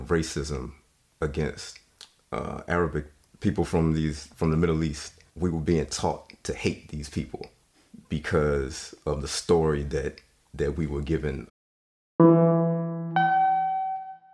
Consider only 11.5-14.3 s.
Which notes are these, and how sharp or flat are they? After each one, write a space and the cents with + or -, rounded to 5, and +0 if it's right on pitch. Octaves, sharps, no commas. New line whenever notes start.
E3 +15
G5 -45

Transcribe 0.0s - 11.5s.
racism against uh, Arabic people from these from the Middle East, we were being taught to hate these people because of the story that that we were given